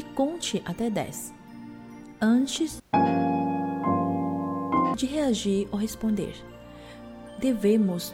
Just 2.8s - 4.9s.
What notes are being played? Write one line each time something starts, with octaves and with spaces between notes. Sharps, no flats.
G2 F3 A#3 C#4 G#5
G2 F3 A#3 C#4 C6
F3 C4 D#4 C6